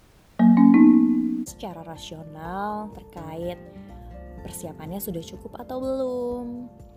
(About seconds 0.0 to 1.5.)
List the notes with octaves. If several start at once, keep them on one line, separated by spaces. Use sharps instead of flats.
F#3 A#3
A#3 C#4
B3 D#4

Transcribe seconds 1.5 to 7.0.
secara rasional terkait persiapannya sudah cukup atau belum.